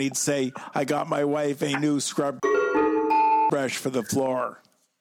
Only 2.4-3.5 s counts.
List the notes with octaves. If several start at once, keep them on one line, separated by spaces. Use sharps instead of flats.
F4 G4 G#4 C#6
B4
D#4 A4
A5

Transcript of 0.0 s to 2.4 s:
He'd say, I got my wife a new scrub